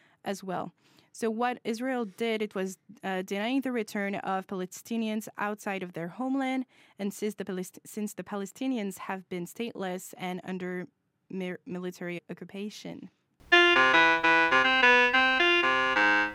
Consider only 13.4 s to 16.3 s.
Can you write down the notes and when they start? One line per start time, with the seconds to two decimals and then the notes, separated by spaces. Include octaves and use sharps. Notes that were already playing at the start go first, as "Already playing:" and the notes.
13.52 F4
13.76 C3
13.93 E3
14.24 E3
14.51 C3
14.64 C4
14.82 B3
15.14 C4
15.40 F4
15.63 C3
15.96 G#2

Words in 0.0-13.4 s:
as well. So, what Israel did, it was uh, denying the return of Palestinians outside of their homeland. And since the, Palest- since the Palestinians have been stateless and under mi- military occupation,